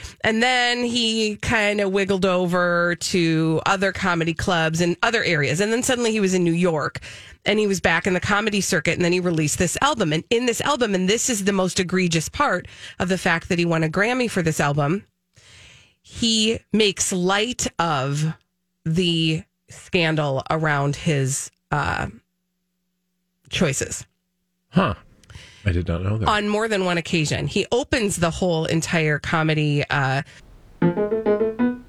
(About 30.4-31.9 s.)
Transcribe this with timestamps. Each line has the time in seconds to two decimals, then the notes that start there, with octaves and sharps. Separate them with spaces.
30.82 F3
30.97 G#3
31.11 A3
31.26 G#3
31.40 A3
31.59 B3